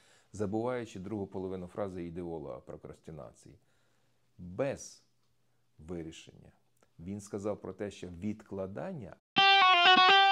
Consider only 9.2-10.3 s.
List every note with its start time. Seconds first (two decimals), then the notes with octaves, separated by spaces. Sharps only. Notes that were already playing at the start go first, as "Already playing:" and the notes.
9.38 G4
9.62 F#4
9.74 F4
9.86 F#4
9.97 F#4
10.09 G4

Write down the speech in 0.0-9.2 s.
забуваючи другу половину фрази ідеолога прокрастинації. Без вирішення. Він сказав про те, що відкладання,